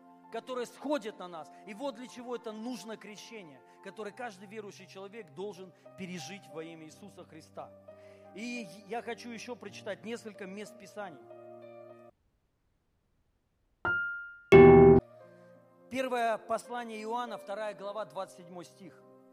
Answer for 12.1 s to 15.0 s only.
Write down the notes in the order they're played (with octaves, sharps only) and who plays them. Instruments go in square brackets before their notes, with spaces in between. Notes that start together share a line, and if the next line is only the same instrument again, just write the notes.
[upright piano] F6
[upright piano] D#2 B2 E3 [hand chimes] G4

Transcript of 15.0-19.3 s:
Первое послание Иоанна, 2 глава, 27 стих.